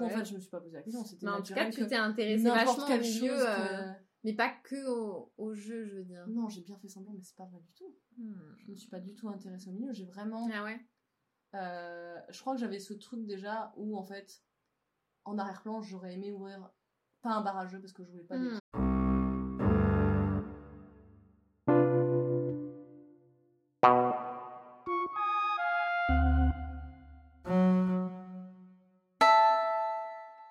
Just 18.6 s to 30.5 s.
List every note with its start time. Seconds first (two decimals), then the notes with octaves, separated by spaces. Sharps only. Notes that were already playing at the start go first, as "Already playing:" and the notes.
18.74 C2
19.58 D2 G2
21.67 C3 D4 F4 B4
23.83 B2
24.87 F4 C#6
25.16 G#5 D#6
25.58 F5
26.09 D2 C4 F#5
27.46 F#3
29.21 E5 A5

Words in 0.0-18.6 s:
en fait, je me suis pas posé la question. C'était Mais en tout cas, tu t'es intéressé vachement au quelle milieu, euh, que- mais pas que au, au jeu, je veux dire. Non, j'ai bien fait semblant, mais c'est pas vrai du tout. Hmm. Je me suis pas du tout intéressée au milieu. J'ai vraiment. Ah ouais. Euh, je crois que j'avais ce truc déjà où, en fait, en arrière-plan, j'aurais aimé ouvrir. Pas un bar à jeux parce que je voulais pas des Hmm.